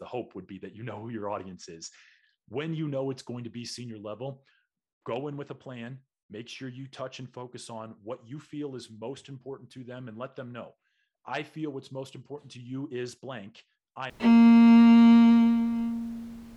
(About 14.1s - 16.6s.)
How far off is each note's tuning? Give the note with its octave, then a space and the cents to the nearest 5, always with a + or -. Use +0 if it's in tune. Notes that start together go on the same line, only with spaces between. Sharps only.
A#3 -10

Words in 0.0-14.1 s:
The hope would be that you know who your audience is when you know it's going to be senior level, go in with a plan. Make sure you touch and focus on what you feel is most important to them and let them know. I feel what's most important to you is blank. I